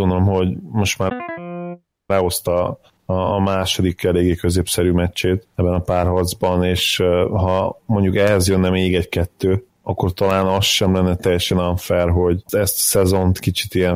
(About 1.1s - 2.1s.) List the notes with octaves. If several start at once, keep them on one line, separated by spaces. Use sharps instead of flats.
B3
F4
E4
F3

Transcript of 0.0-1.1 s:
gondolom, hogy most már